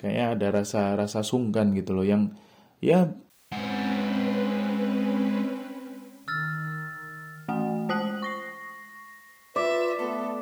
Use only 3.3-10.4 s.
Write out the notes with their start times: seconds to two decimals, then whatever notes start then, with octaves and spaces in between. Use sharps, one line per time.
3.52 G#3 C4 C#4 B4 F#5
6.28 D#3 E6 F6 A6
7.48 E3 A3 F#5
7.89 G#3 C5 D#6 F#6 F#7
8.22 C#6 A#6 C7
9.56 F4 B4 D5 E5
10.00 A3 B3 A4